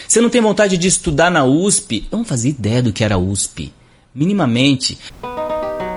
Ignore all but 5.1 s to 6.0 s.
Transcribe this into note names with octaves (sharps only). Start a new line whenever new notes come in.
B3
D#4
D#4
G4
F#3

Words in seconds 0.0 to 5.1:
Você não tem vontade de estudar na USP?" Eu não fazia ideia do que era USP, minimamente.